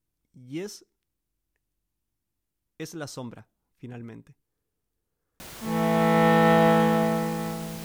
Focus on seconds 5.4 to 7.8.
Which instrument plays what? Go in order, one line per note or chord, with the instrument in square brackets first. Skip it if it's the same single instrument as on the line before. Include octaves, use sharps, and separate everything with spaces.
[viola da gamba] E3 A3